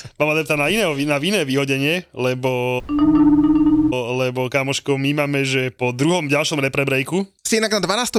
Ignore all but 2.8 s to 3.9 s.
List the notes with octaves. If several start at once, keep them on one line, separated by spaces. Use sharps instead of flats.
D4
C3 E3 D#4
D4 E4
D#4
D4
B2 D#4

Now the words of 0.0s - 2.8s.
mám adepta na, iného, na iné vyhodenie, lebo,